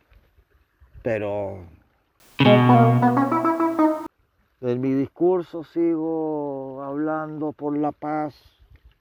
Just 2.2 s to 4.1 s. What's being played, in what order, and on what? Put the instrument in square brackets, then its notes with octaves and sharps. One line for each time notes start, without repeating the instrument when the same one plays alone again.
[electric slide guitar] C#3
[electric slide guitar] B2 [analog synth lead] G#3
[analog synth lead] B3
A#3
B3
C#4
E4
E4
E4
D#4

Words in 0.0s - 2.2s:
Pero